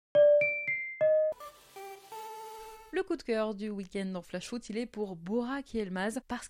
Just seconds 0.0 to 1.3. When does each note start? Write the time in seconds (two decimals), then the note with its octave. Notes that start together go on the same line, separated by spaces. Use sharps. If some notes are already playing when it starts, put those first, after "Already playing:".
0.15 D5
0.41 D7
0.68 C7
1.01 D#5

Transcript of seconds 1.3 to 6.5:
Le coup de cœur du week-end dans Flash Foot, il est pour Borak Yelmaz parce